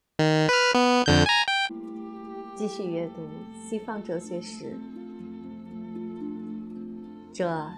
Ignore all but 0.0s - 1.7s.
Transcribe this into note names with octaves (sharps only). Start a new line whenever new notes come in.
D#3
B4 F6
B3
F2 D3 G6
G#5 A#5
G5